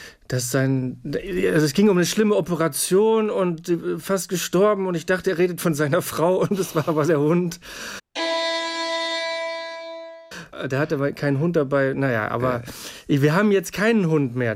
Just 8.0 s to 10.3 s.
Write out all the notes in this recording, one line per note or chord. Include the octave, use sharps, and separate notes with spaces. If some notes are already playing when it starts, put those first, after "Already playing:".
E4